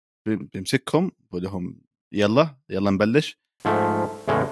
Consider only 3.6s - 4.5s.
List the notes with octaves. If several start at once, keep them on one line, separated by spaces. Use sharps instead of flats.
G#2 F3 A3
E2 A2 C#3 G#3